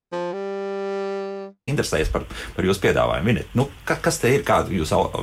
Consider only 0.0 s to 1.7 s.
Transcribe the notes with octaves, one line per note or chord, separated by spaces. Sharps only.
F3
G3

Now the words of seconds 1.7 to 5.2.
interesējas par, par jūsu piedāvājumu. Viniet, nu, ka, kas te ir, kādu jūs